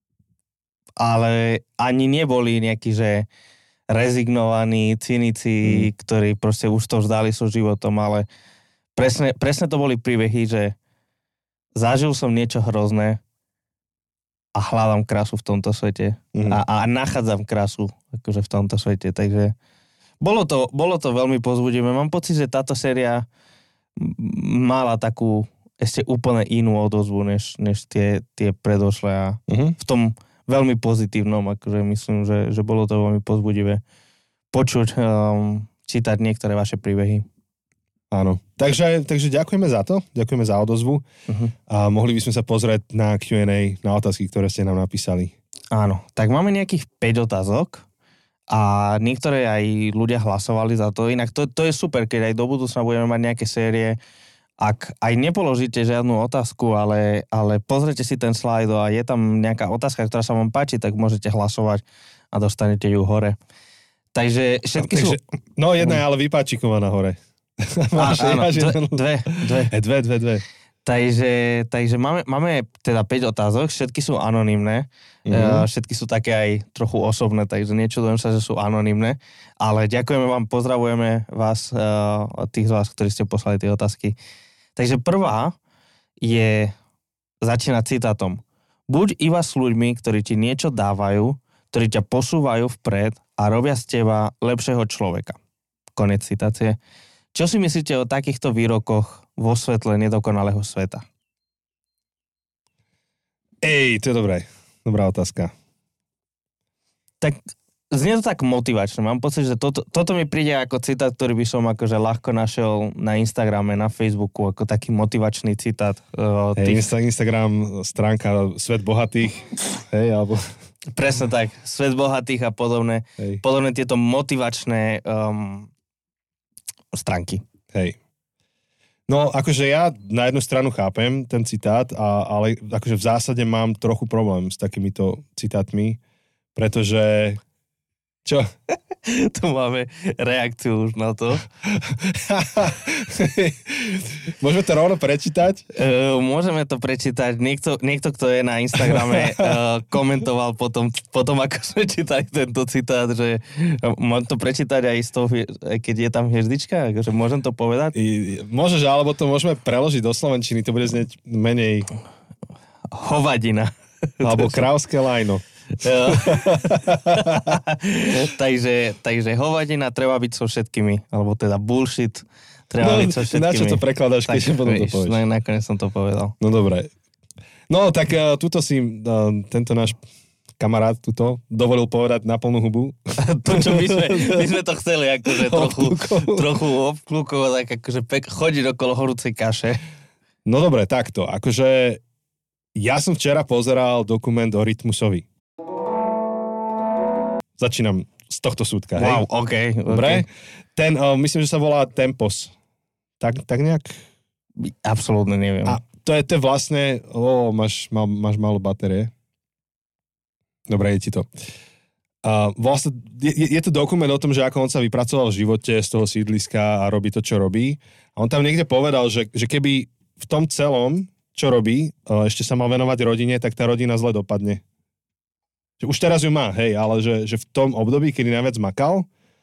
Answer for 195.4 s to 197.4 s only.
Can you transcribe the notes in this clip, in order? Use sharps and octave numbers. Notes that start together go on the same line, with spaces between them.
E3
F#3
G3
A3
A3
B3
F#3
B3
C#4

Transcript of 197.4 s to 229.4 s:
Začínam z tohto súdka. Wow, hej? OK. Dobre. Okay. Ten, uh, myslím, že sa volá Tempos. Tak, tak nejak? Absolútne neviem. A to je, to je vlastne, o, máš, má, máš málo batérie. Dobre, je ti to. Uh, vlastne je, je to dokument o tom, že ako on sa vypracoval v živote z toho sídliska a robí to, čo robí. A on tam niekde povedal, že, že keby v tom celom, čo robí, uh, ešte sa mal venovať rodine, tak tá rodina zle dopadne. Že už teraz ju má, hej, ale že, že v tom období, kedy najviac makal,